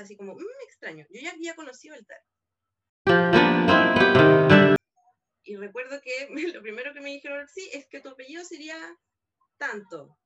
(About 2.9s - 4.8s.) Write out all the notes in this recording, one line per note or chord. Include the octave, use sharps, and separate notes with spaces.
F3 G4
F3 A#3 B3 D4
A#3 C4 D#4 E4
B3 G4
C3 D#3
D3 G3 D4 E5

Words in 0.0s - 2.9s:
así como, mm, extraño. Yo ya había conocido el tarot.